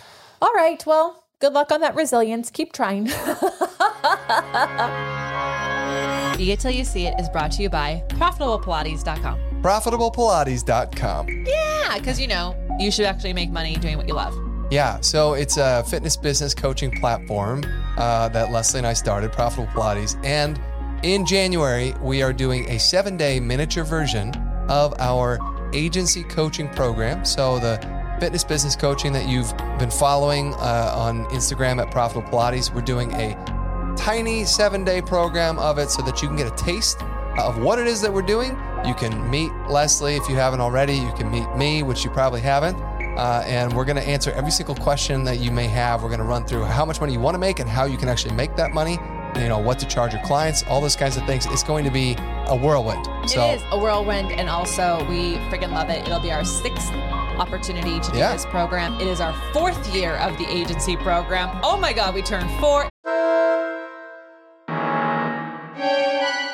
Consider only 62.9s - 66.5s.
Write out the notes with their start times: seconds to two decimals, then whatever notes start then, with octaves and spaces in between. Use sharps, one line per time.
63.06 E4 A#4 C5 E5
64.68 B1 C3 D#3 E3 A#3 C#4
65.76 C#4 D4 C#5 G5
66.21 B5 F#6